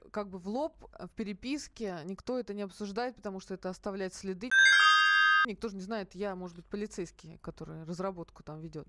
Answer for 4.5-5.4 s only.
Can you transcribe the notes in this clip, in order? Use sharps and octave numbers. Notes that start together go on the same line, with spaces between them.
G6
G#6
C7
F6
D#6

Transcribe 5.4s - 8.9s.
Никто же не знает, я, может быть, полицейский, который разработку там ведет.